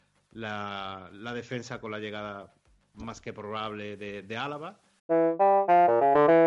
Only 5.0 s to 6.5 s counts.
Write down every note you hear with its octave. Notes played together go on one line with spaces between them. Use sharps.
E3
G3
F3
A#2
C#3
D3
E3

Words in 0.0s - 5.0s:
la, la, defensa con la llegada más que probable de, de Álava,